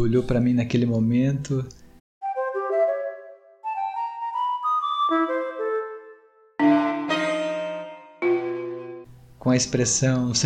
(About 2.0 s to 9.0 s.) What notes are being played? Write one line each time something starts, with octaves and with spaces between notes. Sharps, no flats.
G5
C5
G4
E5
C#5
A5
G5
A#5
A#5
B5
D#6
D6
E4
C5
A4
A2 D3 D4
F3 D#4 D#5
B2 F4